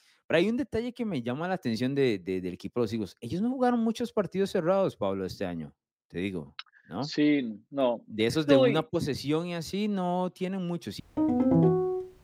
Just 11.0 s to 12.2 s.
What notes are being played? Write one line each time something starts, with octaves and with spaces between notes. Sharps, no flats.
D#4
B3
C4
E3
F#4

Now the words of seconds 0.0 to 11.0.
Pero hay un detalle que me llama la atención de, del equipo de los Eagles. Ellos no jugaron muchos partidos cerrados, Pablo, este año, te digo. Sí, no. De esos de una posesión y así no tienen muchos.